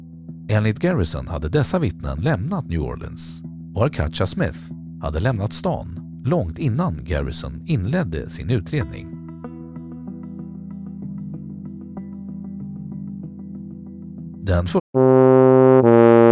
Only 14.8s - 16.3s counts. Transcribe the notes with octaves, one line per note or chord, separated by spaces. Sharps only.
C3
A#2